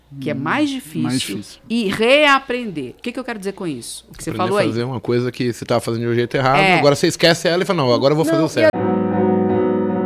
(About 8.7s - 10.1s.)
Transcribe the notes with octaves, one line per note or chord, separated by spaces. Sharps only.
G#2 F#3 B3
G#2 F#3 B3
G#2 F#3 B3
F#3 B3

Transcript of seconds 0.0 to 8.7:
que é mais difícil, mais difícil. e reaprender. O que, que eu quero dizer com isso? O que você Aprender falou aí. fazer uma coisa que você estava fazendo de um jeito errado, É. agora você esquece ela e fala, não, agora eu vou fazer não, o E certo.